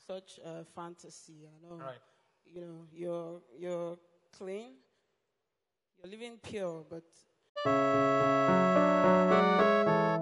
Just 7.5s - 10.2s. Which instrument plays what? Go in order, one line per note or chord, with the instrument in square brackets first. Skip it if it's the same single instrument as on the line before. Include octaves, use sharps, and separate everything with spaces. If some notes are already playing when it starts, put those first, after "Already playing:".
[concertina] D5
[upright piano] C#3 [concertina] C#5 E5
[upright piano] C#3
C#3
F#3
D4
F#3
[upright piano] G#3 [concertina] D5 F#5
[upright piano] G#3 [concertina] C#5 E5
[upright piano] E3 [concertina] A4 C#5